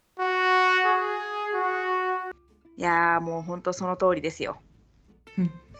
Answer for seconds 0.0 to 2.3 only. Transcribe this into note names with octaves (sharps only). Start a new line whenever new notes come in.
F#4
G#4
F#4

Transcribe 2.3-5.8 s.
いやーもう本当その通りですよ。うん。